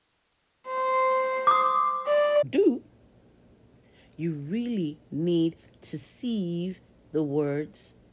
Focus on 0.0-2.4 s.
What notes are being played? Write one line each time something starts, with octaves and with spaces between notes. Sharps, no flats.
C5
D6 D#6
D5